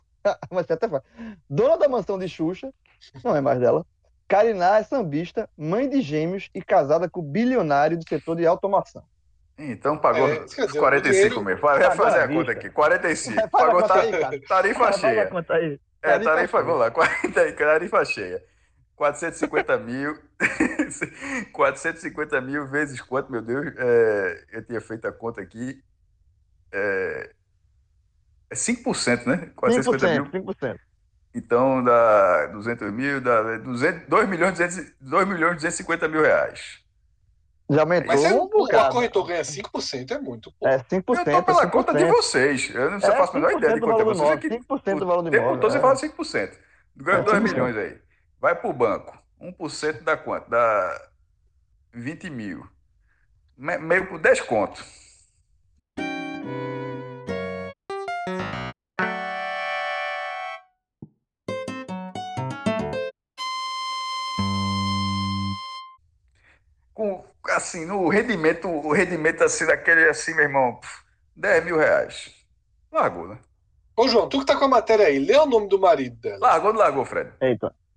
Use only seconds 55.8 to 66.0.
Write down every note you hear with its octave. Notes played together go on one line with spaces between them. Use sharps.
C#4 D#4 F#4 G5
C3 B4
F#2 A#4 C#5 F5
G4
F5
F#3
G#1
B1
F#3 A3 D5 E5 F#5 G5 C#6
C5
C4
F#3
F#5
C3
C#4
A3
D2
C5
C6
G2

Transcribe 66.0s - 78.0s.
Com, assim, no rendimento, o rendimento assim, daquele assim, meu irmão, pff, 10 mil reais. Largou, né? Ô, João, tu que tá com a matéria aí, lê o nome do marido dela. Largou ou não largou, Fred? Eita.